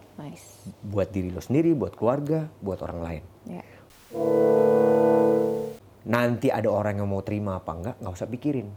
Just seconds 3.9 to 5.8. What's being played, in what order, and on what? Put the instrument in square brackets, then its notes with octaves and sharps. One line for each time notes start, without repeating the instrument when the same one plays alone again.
[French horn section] A2 D3 A3 A#3 E4 B4